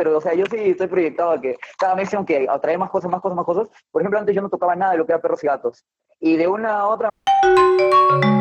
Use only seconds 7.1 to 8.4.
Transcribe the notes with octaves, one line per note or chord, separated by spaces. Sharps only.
G5
F#4
C6
D5
C#6
C#3
G#3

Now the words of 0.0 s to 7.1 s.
pero, o sea, yo sí estoy proyectado a que cada mes tengo que atraer más cosas, más cosas, más cosas. Por ejemplo, antes yo no tocaba nada de lo que era perros y gatos. Y de una u otra